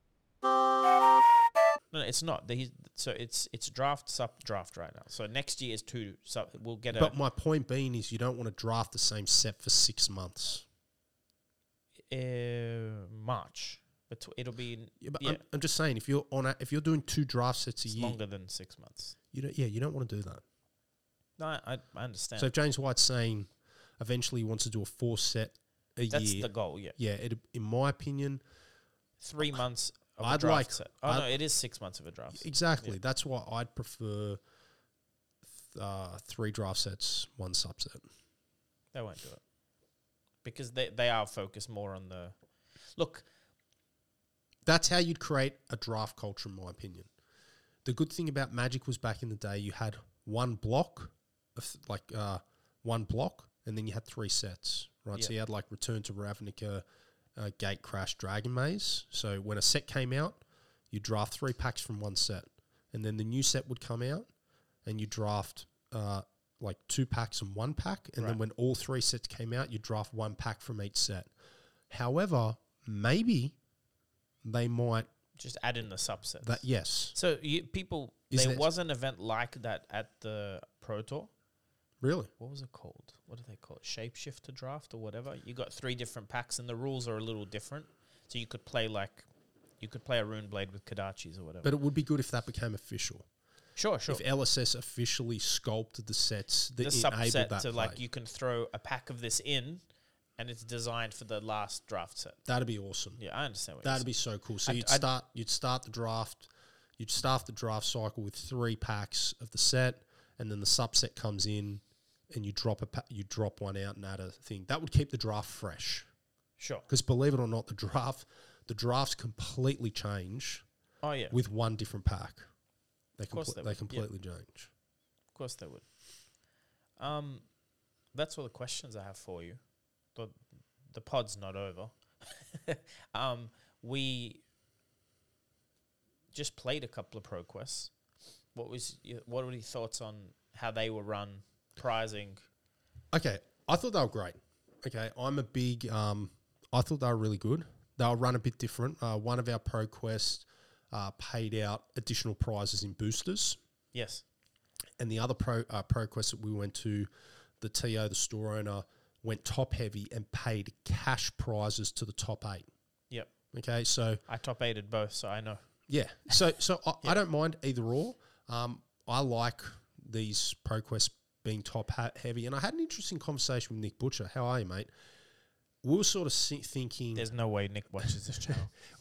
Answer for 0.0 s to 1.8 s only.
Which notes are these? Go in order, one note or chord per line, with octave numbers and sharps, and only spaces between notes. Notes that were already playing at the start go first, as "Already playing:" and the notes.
C4 G4
F#5
A#5
D5 E5 A5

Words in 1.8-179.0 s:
No, no, it's not. The- So it's it's draft sub draft right now. So next year is two. So we'll get a. But my point being is, you don't want to draft the same set for six months. uh, March, but it'll be Yeah, but Yeah. I'm, I'm just saying, if you're on, a, if you're doing two draft sets a it's year, longer than six months. you don't, yeah, you don't want to do that. No, I, I- understand. So if James White's saying eventually he wants to do a four set a That's year, That's the goal. Yeah, yeah, it, in my opinion, three months of a I'd draft like- set. Oh I'd- no, it is six months of a draft. exactly. Yeah. That's why I'd prefer th- uh, three draft sets, one subset. They won't do it because they they are focused more on the look. That's how you'd create a draft culture, in my opinion. The good thing about Magic was back in the day, you had one block, of like uh, one block, and then you had three sets, right? So you had like Return to Ravnica, uh, Gatecrash, Dragon Maze. So when a set came out, you draft three packs from one set, and then the new set would come out, and you draft uh, like two packs and one pack, and then when all three sets came out, you draft one pack from each set. However, maybe they might Just add in the subsets. that yes, so you, people, Is there that- was an event like that at the Pro Tour. really. What was it called? What do they call it? Shapeshifter draft or whatever. You got three different packs, and the rules are a little different. So you could play like, you could play a Rune Blade with Kodachis or whatever. But it would be good if that became official. Sure, sure. if LSS officially sculpted the sets that the enabled subset that to play. like you can throw a pack of this in, and it's designed for the last draft set. That'd be awesome. Yeah, I understand what you're That'd be so cool. So I'd- you'd I'd- start you'd start the draft you'd start the draft cycle with three packs of the set, and then the subset comes in, and you drop a pa- you drop one out and add a thing. That would keep the draft fresh. Sure. Because believe it or not, the draft the drafts completely change Oh yeah. with one different pack. They course comple- they they, would, yeah. completely change. Of course they would. Um, that's all the questions I have for you. The the pod's not over. um, we just played a couple of pro quests. What was your, what were your thoughts on how they were run, prizing? Okay, I thought they were great. Okay, I'm a big. Um, I thought they were really good. They were run a bit different. Uh, one of our pro quests uh, paid out additional prizes in boosters, Yes. and the other pro uh, pro quest that we went to, the TO, the store owner, went top heavy and paid cash prizes to the top eight. Yep. Okay, so I top eighted both, so I know. yeah, so so I, I don't mind either or. Um, I like these pro quests being top ha- heavy, and I had an interesting conversation with Nick Butcher. How are you, mate? We were sort of thinking, There's no way Nick watches this channel.